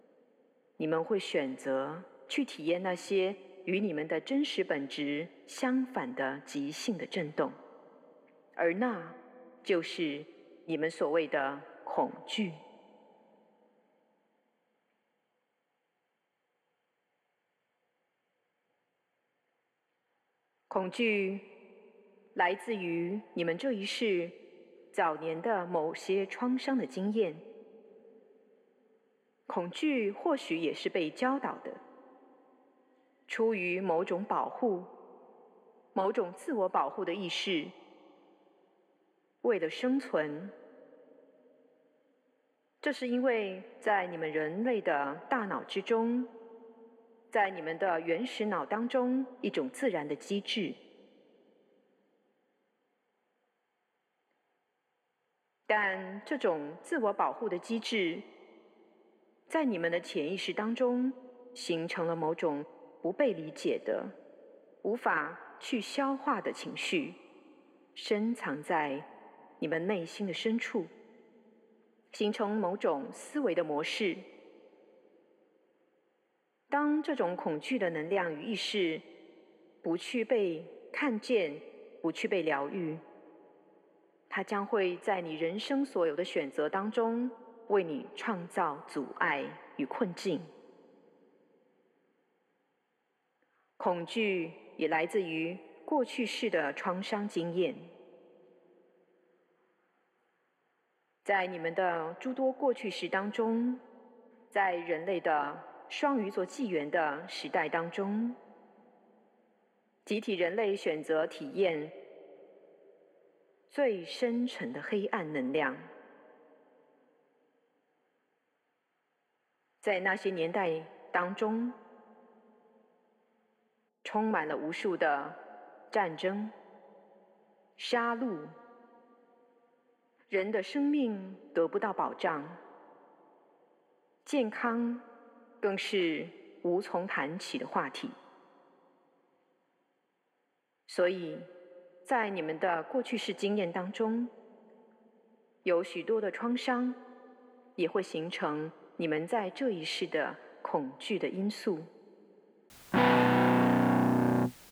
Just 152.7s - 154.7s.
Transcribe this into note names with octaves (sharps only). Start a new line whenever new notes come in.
F#2 B2 B4